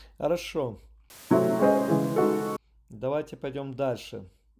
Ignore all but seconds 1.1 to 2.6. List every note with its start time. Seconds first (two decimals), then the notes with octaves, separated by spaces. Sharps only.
1.30 C3 F#3 A3 C4 E4
1.60 G#3 C#4 G#4 C5 D#5
1.88 C#3 E3 G#3
2.16 G#3 D#4 F#4 A4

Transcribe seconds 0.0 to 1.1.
Хорошо,